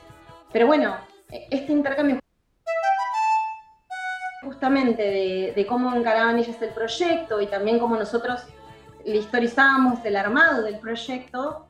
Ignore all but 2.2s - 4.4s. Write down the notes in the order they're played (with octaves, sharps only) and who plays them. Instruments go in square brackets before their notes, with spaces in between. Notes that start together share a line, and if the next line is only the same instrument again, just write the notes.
[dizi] E5
G5
B5
A5
F#5